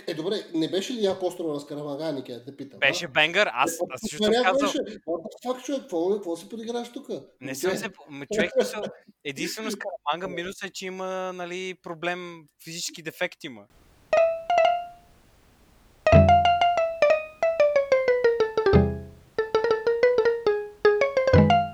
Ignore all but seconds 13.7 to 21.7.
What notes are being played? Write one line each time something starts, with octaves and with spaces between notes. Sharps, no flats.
D#5
E5
F5
E5
F5
D#5
F2 D3 G3 E5
F5
F5
F5
E5
D5
D#5
E5
D5
C#5
C5
B4
A#4
A4
A4
G4
E2 C3 E3 G3 G#4
A4
A4
A#4
A4
A#4
B4
A4
A#4
G#4
G#4
C#5
C5
C5
F#2 D#3 G#3 B4
F5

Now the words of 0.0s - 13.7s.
Е, добре, не беше ли яко острова на Скарамага, Ники, да те питам? Беше а? бенгър, аз, Е, аз също съм казал. fuck, човек, какво, какво си подиграваш тук? Не съм се... Човек, мисъл, единствено с Караманга минус е, че има нали, проблем, физически дефект има.